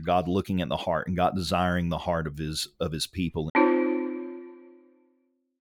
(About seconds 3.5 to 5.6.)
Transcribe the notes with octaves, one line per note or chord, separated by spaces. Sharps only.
C4 D#4 F4 C5 C#5